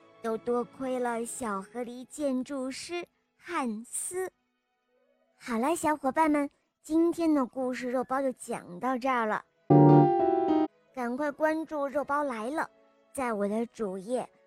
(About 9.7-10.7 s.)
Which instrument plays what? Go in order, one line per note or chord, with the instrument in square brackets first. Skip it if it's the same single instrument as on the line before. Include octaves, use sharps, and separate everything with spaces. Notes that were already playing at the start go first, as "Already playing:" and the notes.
Already playing: [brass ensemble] D3 F#3 A#3 [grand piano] F4 G4
[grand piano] F4 G4
E4 F#4
D#4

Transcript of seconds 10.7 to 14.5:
赶快关注“肉包来了”，在我的主页。